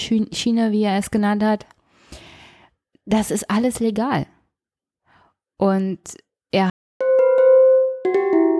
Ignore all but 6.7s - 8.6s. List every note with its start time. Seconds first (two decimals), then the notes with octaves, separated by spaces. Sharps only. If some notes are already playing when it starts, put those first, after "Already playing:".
7.01 C5
7.19 B4
7.38 C5
8.05 F#4
8.14 G4
8.33 E4